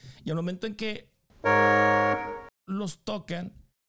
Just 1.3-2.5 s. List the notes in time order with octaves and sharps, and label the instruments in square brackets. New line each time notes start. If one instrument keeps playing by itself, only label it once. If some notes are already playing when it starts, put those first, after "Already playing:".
[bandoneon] G#2 A#4 C#5